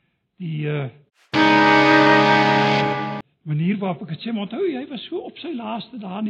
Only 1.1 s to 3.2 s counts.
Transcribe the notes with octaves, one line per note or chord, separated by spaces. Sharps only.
C#2 G#3 B3 D4 D#4